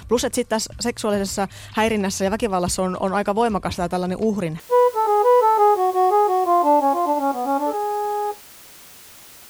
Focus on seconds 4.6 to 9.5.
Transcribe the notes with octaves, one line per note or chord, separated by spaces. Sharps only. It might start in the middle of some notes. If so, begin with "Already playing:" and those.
B4
A4
G#4
B4
A4
G#4
F#4
F#4
G#4
F#4
F4
D4
C#4
F4
D4
C#4
B3
C#4
D4
A4
G#4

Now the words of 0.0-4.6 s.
Plus, että sitten tässä seksuaalisessa häirinnässä ja väkivallassa on, on aika voimakas tämä tällainen uhrin